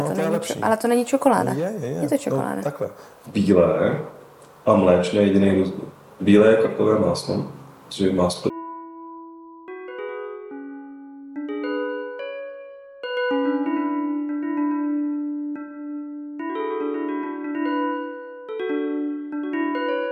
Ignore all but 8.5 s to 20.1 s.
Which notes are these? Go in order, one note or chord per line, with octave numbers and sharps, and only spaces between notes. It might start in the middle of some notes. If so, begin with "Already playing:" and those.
Already playing: E4
F#4
B4
G#4
F#4
C#4
D4
G#4
B4
C#5
B4
B4
C#4
D4
E4
D4
D4
E4
D4
D4
D4
E4
F#4
A4
G#4
F#4
D4
E4
F#4
D4
D4
E4
B4
A4
F#4
D4
D4
F#4
E4
B4
C#5